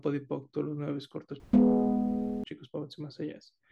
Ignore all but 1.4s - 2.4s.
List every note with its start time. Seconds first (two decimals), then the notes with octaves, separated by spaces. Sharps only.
1.53 G#3 B3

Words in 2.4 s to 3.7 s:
chicos, pavos y más allá.